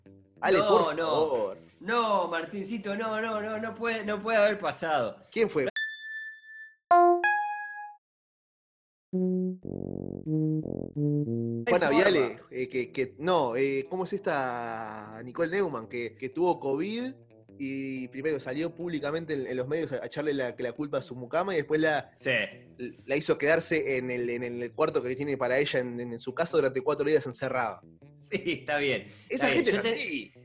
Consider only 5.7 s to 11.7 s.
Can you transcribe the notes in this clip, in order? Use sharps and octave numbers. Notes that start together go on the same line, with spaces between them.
A6
F4
G#5
F#3
F#1
D#3
F1
D3
A#2